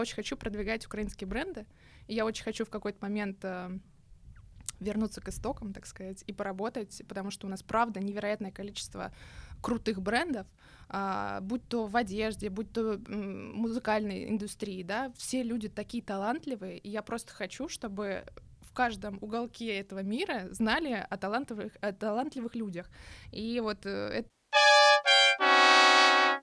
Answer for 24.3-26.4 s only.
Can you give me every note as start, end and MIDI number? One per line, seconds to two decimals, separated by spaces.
24.53 24.95 74
24.53 24.95 80
25.05 25.31 73
25.05 25.31 77
25.05 25.31 79
25.40 26.31 60
25.40 26.31 61
25.40 26.31 63
25.40 26.31 66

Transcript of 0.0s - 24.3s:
очень хочу продвигать украинские бренды, и я очень хочу в какой-то момент э, вернуться к истокам, так сказать, и поработать, потому что у нас, правда, невероятное количество крутых брендов, а, будь то в одежде, будь то м, музыкальной индустрии, да, все люди такие талантливые, и я просто хочу, чтобы в каждом уголке этого мира знали о талантливых, о талантливых людях. И вот э, это